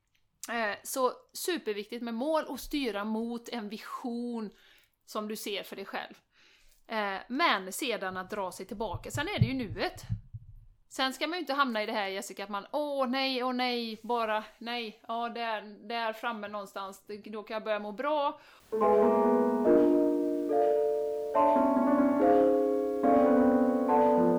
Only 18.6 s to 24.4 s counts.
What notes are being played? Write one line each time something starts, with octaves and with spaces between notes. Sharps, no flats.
A3
G#3 G#4 B4 E5 G#5 C6
A#3
B3
D4 D#4 F4 A#4 D#5
A4 D5 F5
D4 C#5 E5 A5 C6
C#4
C#4
D4
C#4
D#4 G#4 C5 F5
C#4 A4 D5 F5
C4
B3
C4
B3 A4 D5 F#5 A5 C6
B3
F3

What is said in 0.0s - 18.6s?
Eh, så superviktigt med mål och styra mot en vision som du ser för dig själv. Eh, men sedan att dra sig tillbaka, sen är det ju nuet. Sen ska man ju inte hamna i det här Jessica, att man åh nej, åh nej, bara nej, ja där, där framme någonstans, då kan jag börja må bra